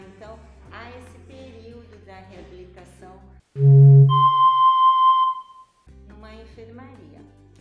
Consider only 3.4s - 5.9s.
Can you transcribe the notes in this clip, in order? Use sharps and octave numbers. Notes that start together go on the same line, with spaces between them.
C#3
C6